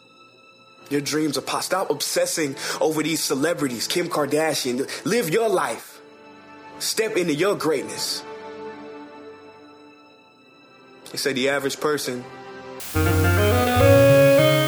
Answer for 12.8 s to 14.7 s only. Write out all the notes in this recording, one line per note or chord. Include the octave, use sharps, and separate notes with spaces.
F2 D#3
F3
F#2 D#3
F3
G#3
B3
B3
F#2
G#2 C#4
B2
C#3
C#3 D#4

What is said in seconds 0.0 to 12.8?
Your dreams are possible. Stop obsessing over these celebrities, Kim Kardashian. Live your life. Step into your greatness. They say the average person